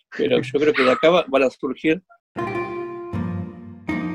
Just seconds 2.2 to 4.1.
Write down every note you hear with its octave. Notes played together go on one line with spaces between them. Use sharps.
C2 A#2 A#3 F4
G4
F4
G2 F3 A#3
F2 F3 A#3 D#4